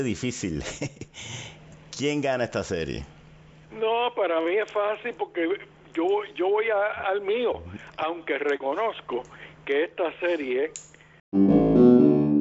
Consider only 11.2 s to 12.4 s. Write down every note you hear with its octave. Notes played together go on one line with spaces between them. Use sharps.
G2
A1
B2
D2